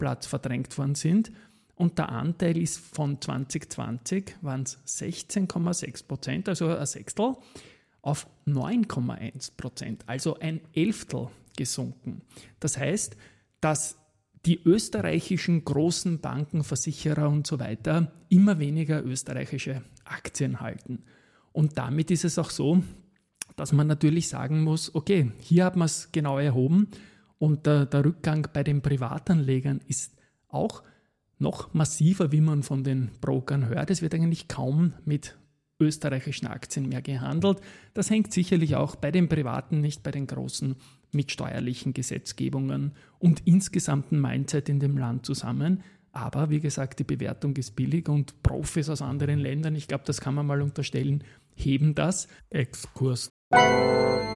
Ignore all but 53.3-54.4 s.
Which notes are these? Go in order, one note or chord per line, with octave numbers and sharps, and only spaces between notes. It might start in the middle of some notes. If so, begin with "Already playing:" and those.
G#1 C3 A3 B4 F#5 B5 C7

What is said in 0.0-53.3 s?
Platz verdrängt worden sind und der Anteil ist von 2020 waren es 16,6 Prozent, also ein Sechstel, auf 9,1 Prozent, also ein Elftel gesunken. Das heißt, dass die österreichischen großen Banken, Versicherer und so weiter immer weniger österreichische Aktien halten. Und damit ist es auch so, dass man natürlich sagen muss, okay, hier hat man es genau erhoben und der, der Rückgang bei den Privatanlegern ist auch noch massiver, wie man von den Brokern hört. Es wird eigentlich kaum mit österreichischen Aktien mehr gehandelt. Das hängt sicherlich auch bei den privaten, nicht bei den großen mit steuerlichen Gesetzgebungen und insgesamten Mindset in dem Land zusammen. Aber wie gesagt, die Bewertung ist billig und Profis aus anderen Ländern, ich glaube, das kann man mal unterstellen, heben das. Exkurs